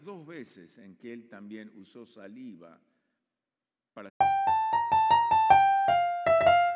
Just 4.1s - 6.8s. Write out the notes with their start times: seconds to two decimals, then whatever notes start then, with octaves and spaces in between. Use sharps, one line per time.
4.20 G5
4.47 A5
4.73 A#5
4.92 A5
5.11 A#5
5.31 A5
5.50 G5
5.88 F5
6.26 E5
6.41 E5
6.46 F5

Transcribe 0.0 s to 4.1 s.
dos veces en que él también usó saliva para